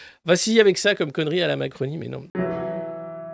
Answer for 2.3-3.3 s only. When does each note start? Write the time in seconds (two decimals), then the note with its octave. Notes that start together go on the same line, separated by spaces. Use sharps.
2.35 F#3
2.39 E3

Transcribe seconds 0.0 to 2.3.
Voici avec ça comme connerie à la Macronie, mais non.